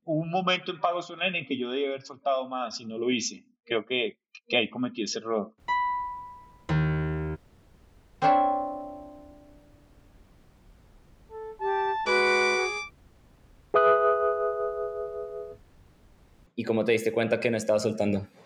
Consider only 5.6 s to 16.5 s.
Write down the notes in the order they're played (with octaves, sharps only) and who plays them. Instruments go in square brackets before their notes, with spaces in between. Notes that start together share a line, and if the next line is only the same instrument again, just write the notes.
[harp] B5
D#2
[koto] C4 D4 E4 F4 C#5 E5
[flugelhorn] A4
[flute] G4 [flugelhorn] A5
[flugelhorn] G#3 [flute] F#4 [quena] B4 [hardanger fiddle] D6
[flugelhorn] G#4
[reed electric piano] G#4 B4 E5 D#6 F#6